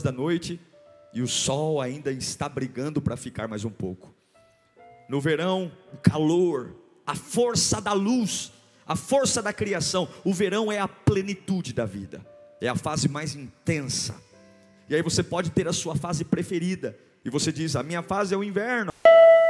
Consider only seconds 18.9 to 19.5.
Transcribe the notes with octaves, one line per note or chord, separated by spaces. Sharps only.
E5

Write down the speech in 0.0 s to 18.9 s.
da noite e o sol ainda está brigando para ficar mais um pouco. No verão, o calor, a força da luz, a força da criação. O verão é a plenitude da vida, é a fase mais intensa. E aí você pode ter a sua fase preferida. E você diz: a minha fase é o inverno,